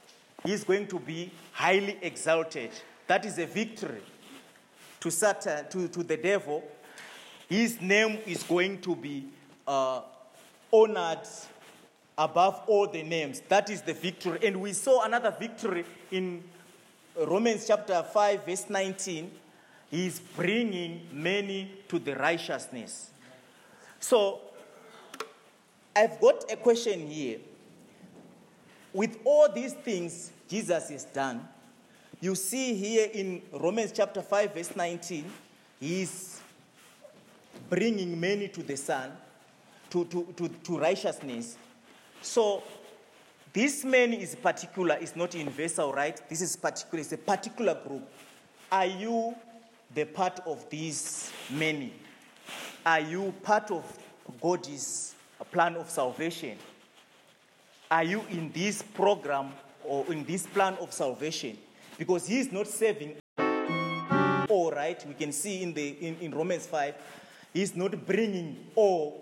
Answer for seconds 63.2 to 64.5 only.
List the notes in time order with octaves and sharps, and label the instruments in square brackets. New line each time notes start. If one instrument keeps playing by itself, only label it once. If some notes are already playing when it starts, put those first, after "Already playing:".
[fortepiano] C4 D#4 F#4 [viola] A4
[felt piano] E3 C5 [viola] C#6
[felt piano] G2 C#3 F#3 [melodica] C#4 [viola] D4 G4